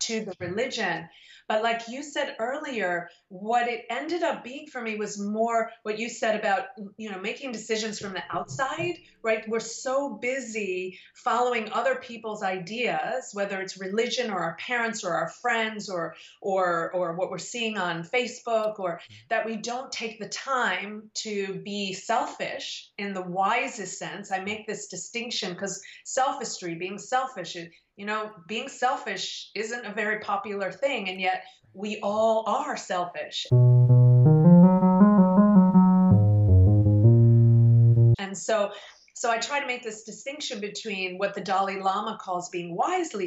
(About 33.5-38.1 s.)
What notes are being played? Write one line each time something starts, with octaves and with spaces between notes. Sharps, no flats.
B2
B2
D#3
F3
F#3
F#3
G#3
F#3
G#3
F#3
F#3
G#2
F#2
G#2
G#2
A#2
A#2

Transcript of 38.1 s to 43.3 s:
And so, so I try to make this distinction between what the Dalai Lama calls being wisely